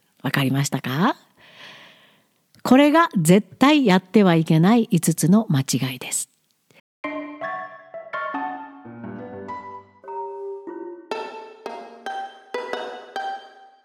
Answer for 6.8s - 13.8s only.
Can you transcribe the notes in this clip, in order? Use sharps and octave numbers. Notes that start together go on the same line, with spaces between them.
D4 D#5 C6 C7 D7
E5 F#5 C#6 G#6 A6
E5
D#5 C6 C#6 F6 A6 C#7
C#4 F#5 A5 D#6 A6
A#2
G2
B3
G2
B5
G4 C#5 A#5
E4 F4 C#5
A4
A#3
G5
B4
F#5
G5